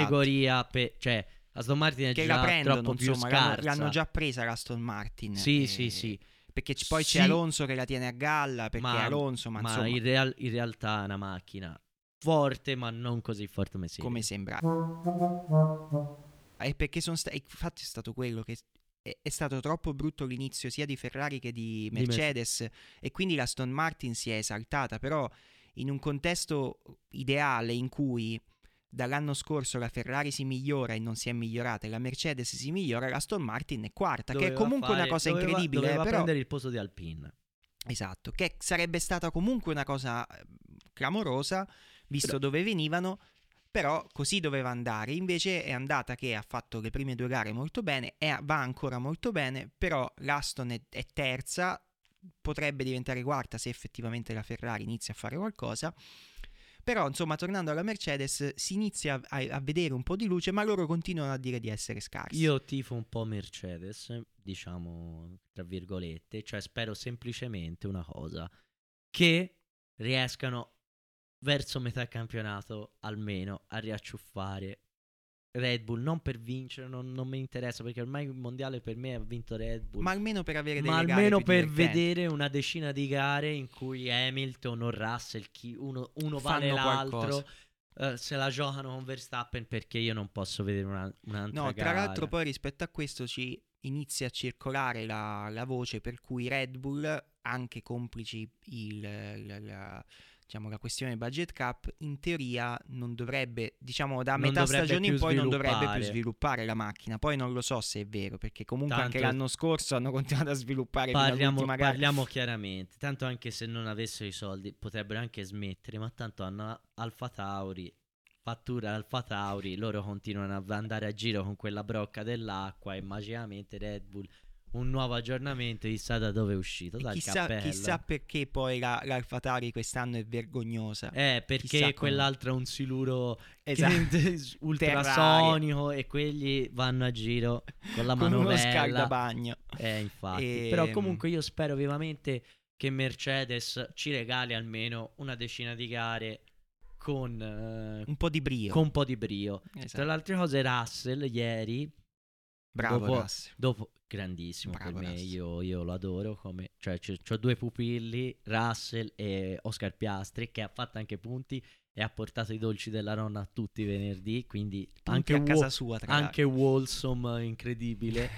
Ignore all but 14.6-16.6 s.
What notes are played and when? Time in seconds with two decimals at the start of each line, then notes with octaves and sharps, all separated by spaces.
14.61 E3
15.04 F3
15.18 F3
15.48 D#3
15.90 D3